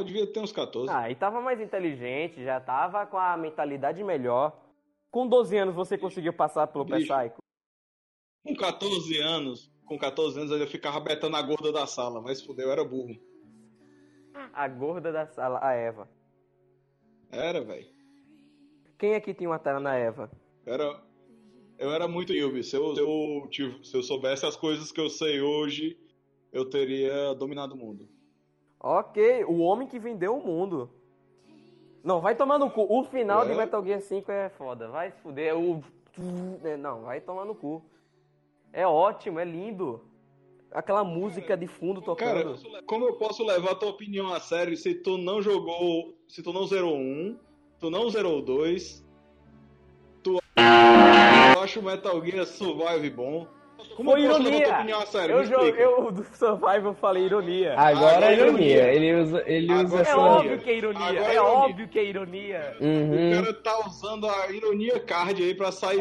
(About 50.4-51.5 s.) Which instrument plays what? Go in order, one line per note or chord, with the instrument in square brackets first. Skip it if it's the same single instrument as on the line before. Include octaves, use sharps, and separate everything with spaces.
[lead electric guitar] A#2 [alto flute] F4
[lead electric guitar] G#2
A#2
[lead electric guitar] C3 [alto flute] G4